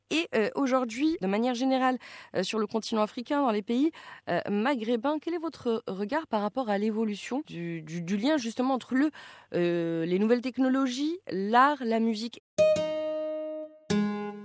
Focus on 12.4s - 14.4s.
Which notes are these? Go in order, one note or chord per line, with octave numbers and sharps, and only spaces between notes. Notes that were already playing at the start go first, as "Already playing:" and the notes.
D#5
D#4
G#3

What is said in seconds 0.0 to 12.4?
Et aujourd'hui, de manière générale, sur le continent africain, dans les pays maghrébins, quel est votre regard par rapport à l'évolution du, lien justement entre le, les nouvelles technologies, l'art, la musique?